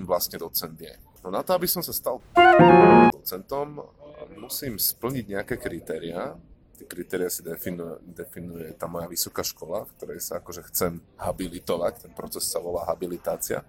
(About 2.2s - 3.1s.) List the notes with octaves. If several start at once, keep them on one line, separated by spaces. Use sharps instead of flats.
F4 F5
F#5
D#5
F3 A#5
F#3 G#5
G#3
A#3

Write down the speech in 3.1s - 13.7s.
docentom, musím splniť nejaké kritéria, tie kritéria si definuje, definuje tá moja vysoká škola, v ktorej sa akože chcem habilitovať, ten proces sa volá habilitácia.